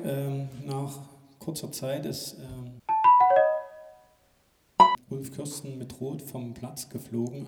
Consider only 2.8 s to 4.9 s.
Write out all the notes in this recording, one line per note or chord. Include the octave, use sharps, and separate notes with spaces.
A5
B5
F#5
C#5
D#5
B5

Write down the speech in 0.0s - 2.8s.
Ähm, nach kurzer Zeit ist ähm,